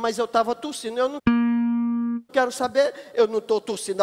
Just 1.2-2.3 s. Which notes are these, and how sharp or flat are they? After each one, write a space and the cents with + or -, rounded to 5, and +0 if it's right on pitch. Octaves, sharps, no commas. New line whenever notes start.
A#3 +20